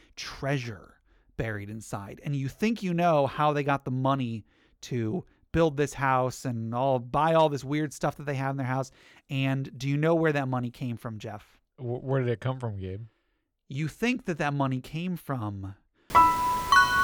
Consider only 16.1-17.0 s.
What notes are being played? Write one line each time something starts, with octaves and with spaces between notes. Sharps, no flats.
B5 E6
C#6 F#6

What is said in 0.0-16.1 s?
treasure buried inside. And you think you know how they got the money to build this house and all buy all this weird stuff that they have in their house. And do you know where that money came from, Jeff? Where did it come from, Gabe? You think that that money came from